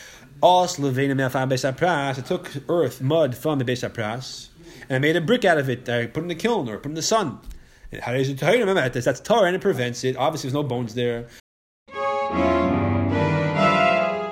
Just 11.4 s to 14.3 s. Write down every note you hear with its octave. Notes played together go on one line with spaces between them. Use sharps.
G#4 C#5
E2 F3 C#4 E4 F4 C#5
E2 G2 C#3
D3 D#3 G3 D4 A#4 B4
F3 G3 B4 E5 F5
G#4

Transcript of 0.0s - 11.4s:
Os Pras. It took earth, mud from the Beis Pras, and I made a brick out of it. I put in the kiln or put in the sun. Remember, that's Torah and it prevents it. Obviously, there's no bones there.